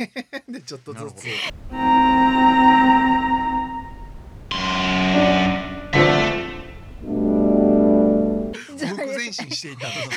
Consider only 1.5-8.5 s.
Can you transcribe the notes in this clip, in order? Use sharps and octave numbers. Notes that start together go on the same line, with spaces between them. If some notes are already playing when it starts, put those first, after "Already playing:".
C4 A#5
F#2 C6
D4
D3 F3 C4 A4 E5
B2 G3 A3 D4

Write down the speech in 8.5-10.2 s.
ど僕前進していったんですね。